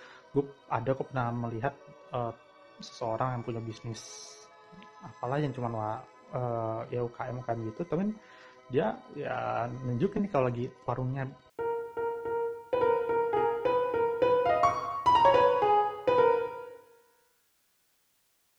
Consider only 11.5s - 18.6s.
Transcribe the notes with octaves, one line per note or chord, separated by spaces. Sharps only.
A#4
A#4
A#4
B4
A#4
A#4
G#4
A#4
B4
A#4
B4
F5
D#5
C#6
B5
A#5
C#5
B4
G#4
B4
A#4